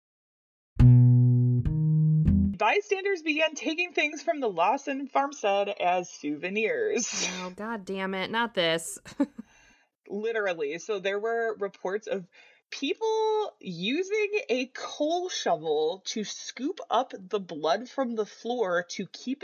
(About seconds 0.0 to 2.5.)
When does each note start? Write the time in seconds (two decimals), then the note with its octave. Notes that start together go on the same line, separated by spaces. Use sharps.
0.79 B2
1.65 D#3
2.25 E2 G3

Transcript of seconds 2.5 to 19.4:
bystanders began taking things from the Lawson farmstead as souvenirs. Oh god damn it, not this. literally. So there were reports of people using a coal shovel to scoop up the blood from the floor to keep